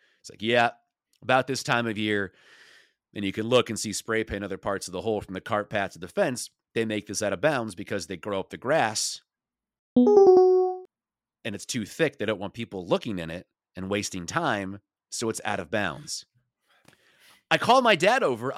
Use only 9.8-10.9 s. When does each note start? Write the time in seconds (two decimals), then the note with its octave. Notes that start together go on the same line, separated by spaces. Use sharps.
9.96 B3
10.07 G#4
10.17 G4
10.27 F#4
10.37 F#4